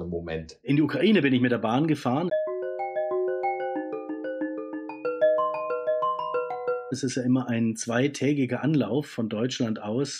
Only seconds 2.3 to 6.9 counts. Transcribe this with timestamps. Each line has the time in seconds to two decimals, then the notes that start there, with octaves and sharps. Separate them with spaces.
2.31 D#5
2.47 F#4
2.62 C5
2.79 G5
2.96 D#5
3.11 F#4
3.28 C5
3.43 G5
3.60 C5
3.76 D#4
3.93 A4
4.09 D#4
4.24 C5
4.41 D#4
4.58 A4
4.73 D#4
4.89 A5
5.05 B4
5.21 D#5
5.38 C6
5.54 A5
5.70 B4
5.87 D#5
6.02 C6
6.19 B5
6.34 B4
6.50 F#5
6.68 B4